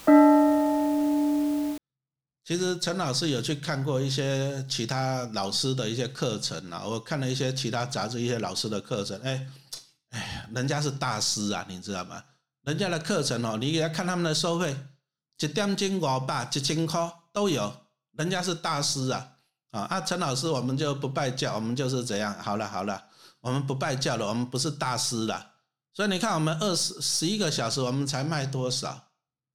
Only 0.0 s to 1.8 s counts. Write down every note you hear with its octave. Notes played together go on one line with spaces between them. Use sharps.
D4 D#5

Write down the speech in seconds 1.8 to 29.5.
其实陈老师有去看过一些其他老师的一些课程啊，我看了一些其他杂志一些老师的课程，哎，哎，人家是大师啊，你知道吗？人家的课程哦，你给他看他们的收费，一点金五百、一千块都有，人家是大师啊，啊啊！陈老师我们就不拜教，我们就是这样。好了好了，我们不拜教了，我们不是大师了。所以你看，我们二十十一个小时，我们才卖多少？